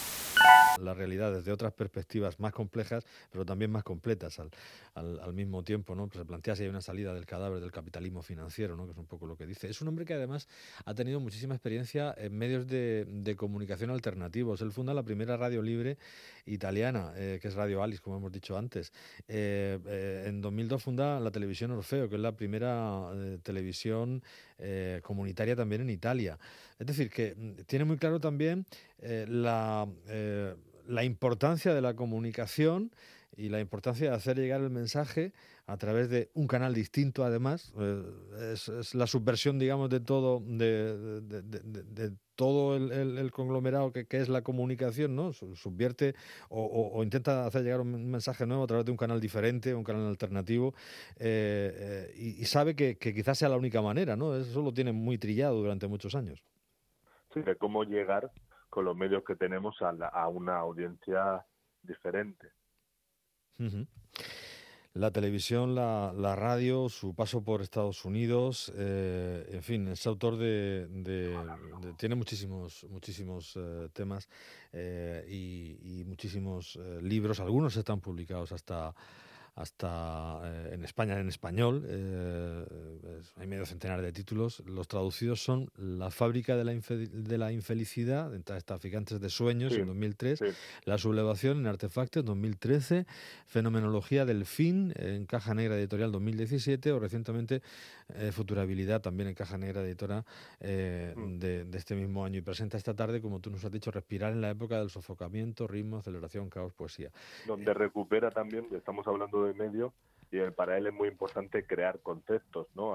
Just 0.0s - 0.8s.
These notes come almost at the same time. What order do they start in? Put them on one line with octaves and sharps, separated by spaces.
F#6 A5 F#5 B5